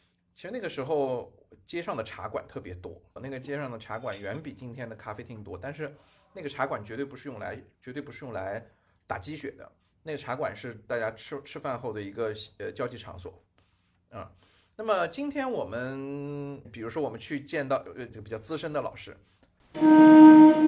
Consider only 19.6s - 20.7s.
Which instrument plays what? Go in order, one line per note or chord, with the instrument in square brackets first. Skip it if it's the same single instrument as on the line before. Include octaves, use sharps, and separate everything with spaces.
[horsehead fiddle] D#4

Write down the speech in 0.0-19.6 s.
其实那个时候街上的茶馆特别多，那个街上的茶馆远比今天的咖啡厅多，但是那个茶馆绝对不是用来绝对不是用来打鸡血的，那个茶馆是大家吃吃饭后的一个呃交际场所，啊、那么今天我们，比如说我们去见到呃这个比较资深的老师，